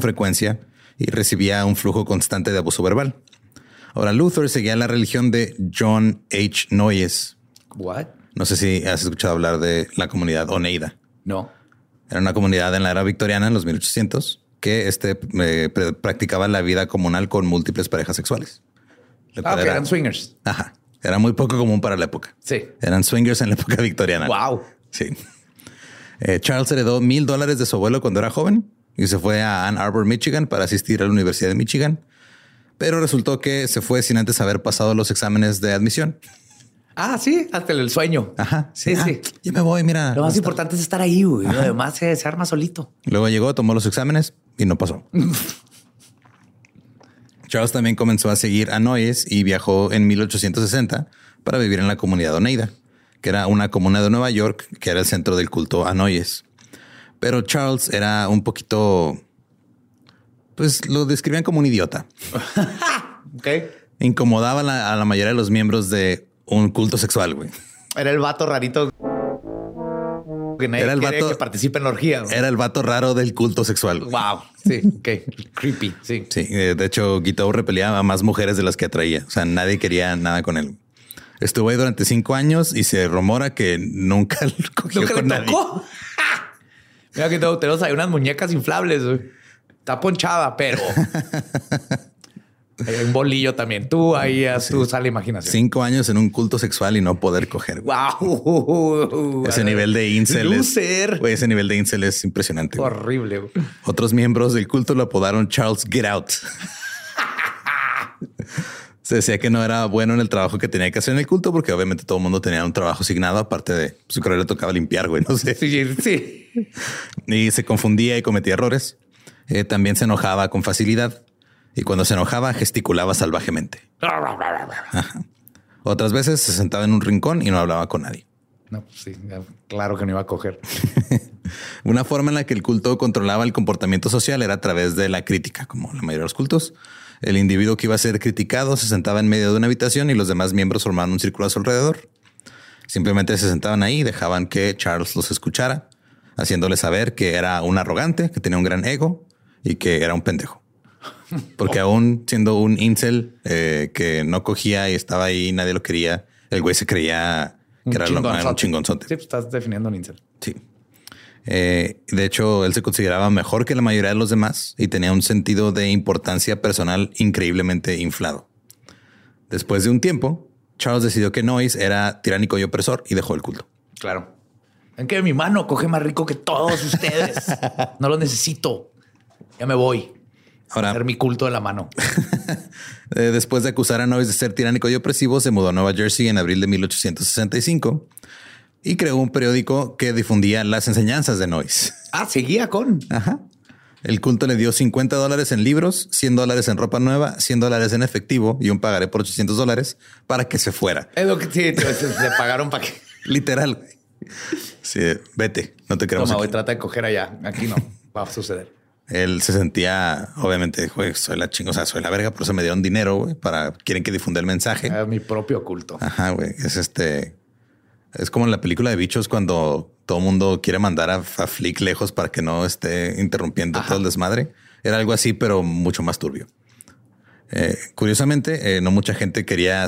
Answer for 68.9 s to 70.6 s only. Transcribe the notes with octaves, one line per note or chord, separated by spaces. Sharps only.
G#1 E2 C#3 A3 C4 C#4
A1
E3 A#3 E4
D#3